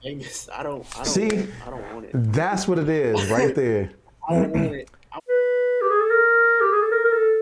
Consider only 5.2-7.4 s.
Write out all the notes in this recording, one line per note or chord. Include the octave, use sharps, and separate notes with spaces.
B4
G4
G#4
A4
A#4
G4
G#4
A4
A#4
A#4
A4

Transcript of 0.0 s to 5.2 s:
famous. I don't. I don't. See? want, I don't want it. That's what it is, right there. I don't want it. I